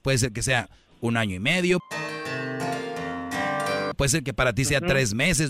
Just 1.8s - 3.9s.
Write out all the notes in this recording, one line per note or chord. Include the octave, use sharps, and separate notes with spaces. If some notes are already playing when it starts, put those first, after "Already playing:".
Already playing: C6
D#3 A3 D#4 A5
G5
C3 A5
F3 A#3 F4
F5
F2
D3 G3 C4
F5
G2 G5